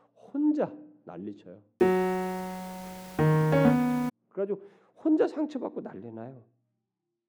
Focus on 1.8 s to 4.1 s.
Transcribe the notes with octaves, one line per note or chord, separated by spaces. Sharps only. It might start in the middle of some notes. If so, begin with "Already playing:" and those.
F#3
D#3
C#4
B3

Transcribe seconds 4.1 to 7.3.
그래가지고 혼자 상처받고 난리나요.